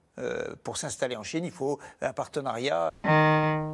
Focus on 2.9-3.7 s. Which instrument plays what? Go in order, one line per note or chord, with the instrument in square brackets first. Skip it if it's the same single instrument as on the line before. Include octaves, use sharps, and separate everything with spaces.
[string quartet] D#3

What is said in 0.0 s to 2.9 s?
Euh, pour s'installer en Chine, il faut un partenariat.